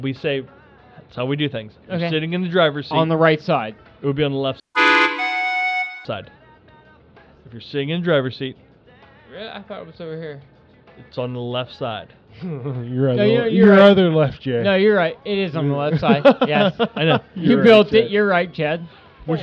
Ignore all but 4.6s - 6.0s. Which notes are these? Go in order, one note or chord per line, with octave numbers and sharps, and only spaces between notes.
D4 E4 F4 G#4 B4
F#5